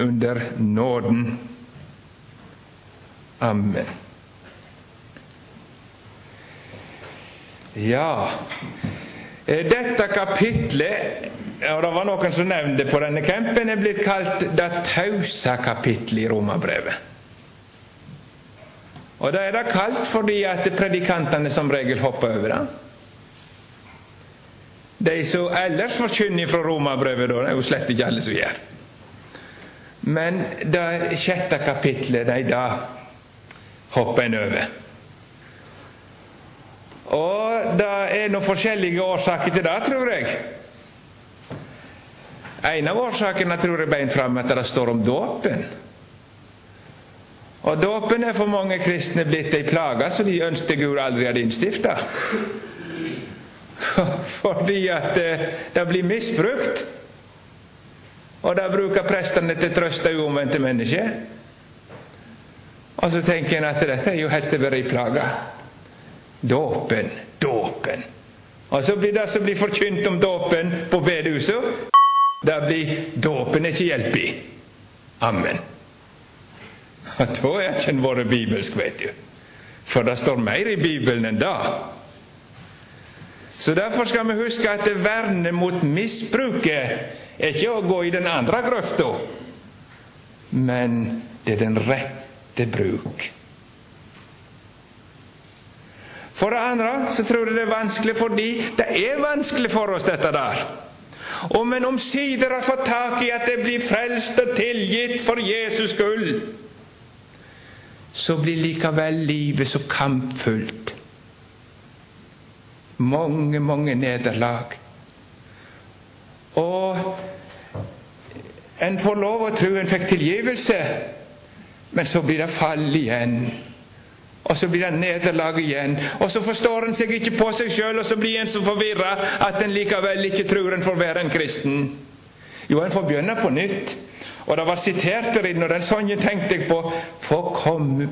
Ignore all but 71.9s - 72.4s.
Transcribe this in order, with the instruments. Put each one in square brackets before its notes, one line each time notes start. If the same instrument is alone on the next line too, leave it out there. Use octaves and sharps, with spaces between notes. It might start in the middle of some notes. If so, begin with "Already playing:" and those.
[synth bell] C#6